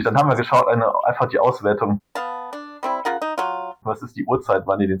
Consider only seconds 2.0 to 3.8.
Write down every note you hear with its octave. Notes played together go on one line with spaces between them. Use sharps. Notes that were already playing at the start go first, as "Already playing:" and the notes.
B3 F5 A5
D4
G3 C4 E4
C#3 F4 A#4 F#5
D#4
F#3 F4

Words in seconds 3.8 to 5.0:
was ist die Uhrzeit, wann die den